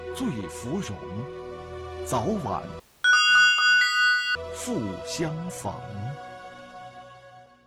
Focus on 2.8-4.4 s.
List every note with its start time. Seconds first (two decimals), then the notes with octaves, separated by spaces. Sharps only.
3.04 F#6
3.13 D#6
3.35 D#6
3.58 D#6
3.81 B6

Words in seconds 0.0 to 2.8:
醉芙蓉，早晚